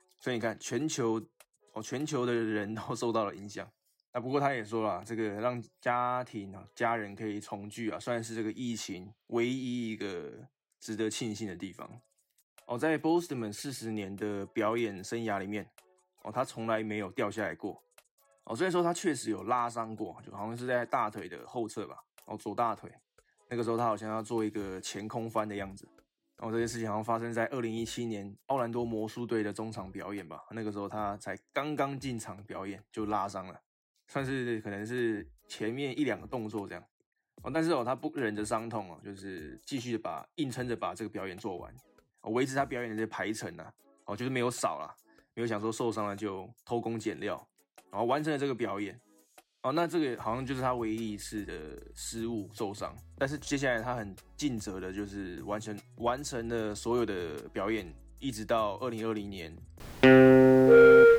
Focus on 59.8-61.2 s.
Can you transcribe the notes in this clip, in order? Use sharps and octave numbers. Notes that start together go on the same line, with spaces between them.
C3
A#4